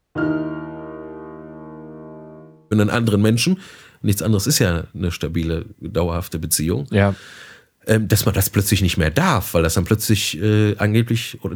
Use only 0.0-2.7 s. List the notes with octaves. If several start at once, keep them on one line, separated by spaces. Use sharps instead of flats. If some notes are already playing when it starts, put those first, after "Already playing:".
D#2 D#4 E4 F6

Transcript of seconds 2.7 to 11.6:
einen anderen Menschen, nichts anderes ist ja eine stabile, dauerhafte Beziehung. Ja ähm, dass man das plötzlich nicht mehr darf, weil das dann plötzlich äh, angeblich oder